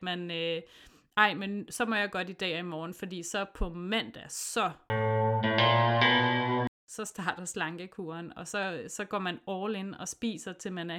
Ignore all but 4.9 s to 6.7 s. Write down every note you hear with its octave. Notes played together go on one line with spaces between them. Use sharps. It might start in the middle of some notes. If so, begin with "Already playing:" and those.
Already playing: A2
A2
A#2
B2